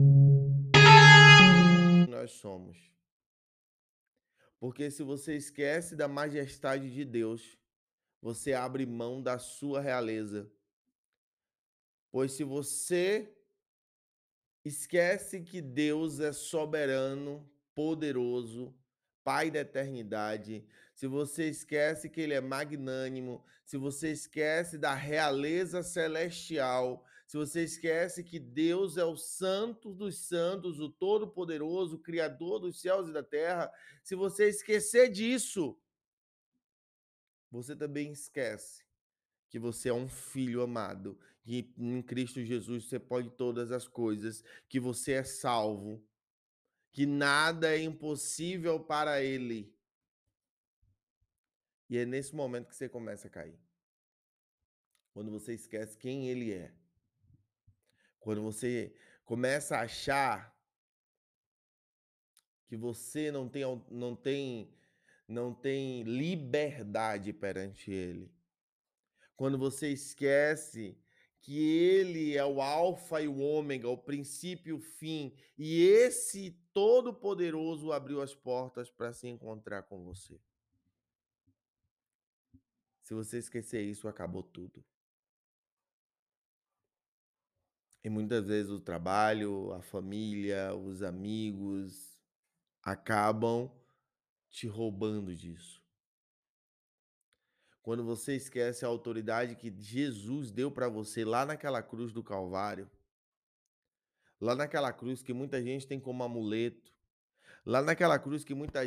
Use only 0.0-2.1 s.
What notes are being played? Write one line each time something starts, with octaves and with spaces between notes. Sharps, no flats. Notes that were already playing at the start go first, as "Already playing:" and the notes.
Already playing: C#3
D3 G#4
A4
G#4
F#3
F3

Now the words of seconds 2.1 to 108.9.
nós somos. Porque se você esquece da majestade de Deus, você abre mão da sua realeza. Pois se você esquece que Deus é soberano, poderoso, Pai da eternidade, se você esquece que Ele é magnânimo, se você esquece da realeza celestial, se você esquece que Deus é o Santo dos Santos, o Todo-Poderoso, o Criador dos céus e da terra, se você esquecer disso, você também esquece que você é um filho amado, que em Cristo Jesus você pode todas as coisas, que você é salvo que nada é impossível para ele. E é nesse momento que você começa a cair. Quando você esquece quem ele é. Quando você começa a achar que você não tem não tem não tem liberdade perante ele. Quando você esquece que ele é o alfa e o ômega, o princípio e o fim, e esse todo-poderoso abriu as portas para se encontrar com você. Se você esquecer isso, acabou tudo. E muitas vezes o trabalho, a família, os amigos acabam te roubando disso. Quando você esquece a autoridade que Jesus deu para você lá naquela cruz do Calvário, lá naquela cruz que muita gente tem como amuleto, lá naquela cruz que muita